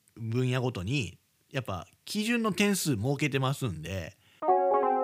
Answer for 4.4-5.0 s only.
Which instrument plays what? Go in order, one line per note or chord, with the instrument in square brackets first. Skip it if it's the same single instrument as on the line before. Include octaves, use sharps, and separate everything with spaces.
[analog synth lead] D#4
[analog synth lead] C#4 [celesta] F#4 F#5
[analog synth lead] C#4 [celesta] G#4 G#5
[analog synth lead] C4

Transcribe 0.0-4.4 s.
分野ごとにやっぱ基準の点数設けてますんで